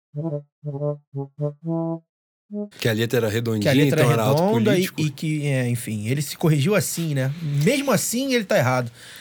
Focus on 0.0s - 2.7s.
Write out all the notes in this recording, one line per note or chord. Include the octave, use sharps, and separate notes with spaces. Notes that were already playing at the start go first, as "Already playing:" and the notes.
D3
E3
D3
D3
C#3
D3
C#3
D3
E3
G#3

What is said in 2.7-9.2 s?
Que a letra era Que redondinha, a letra então era redonda e, e que, é, enfim, ele se corrigiu assim, né? Mesmo assim, ele tá errado.